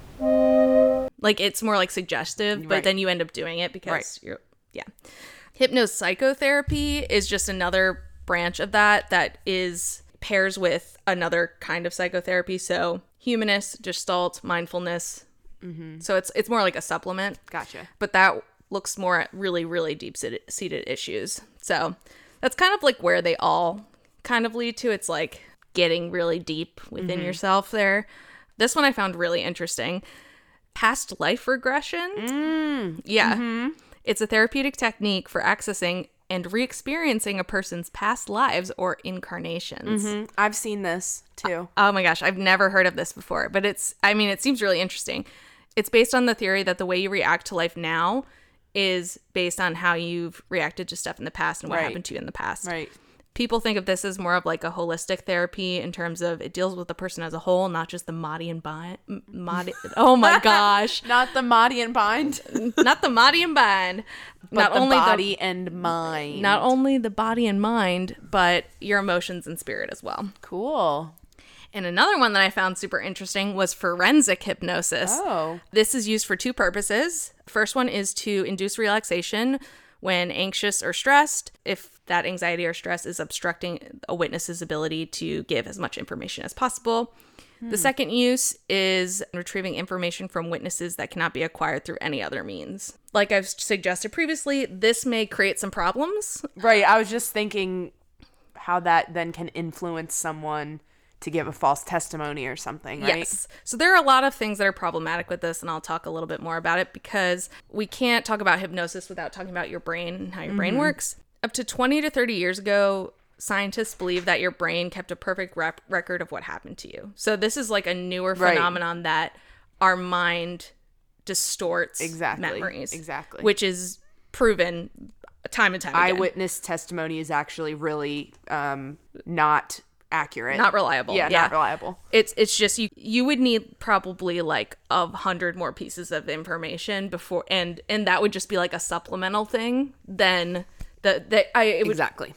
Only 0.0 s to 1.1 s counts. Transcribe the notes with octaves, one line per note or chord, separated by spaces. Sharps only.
C4 D#5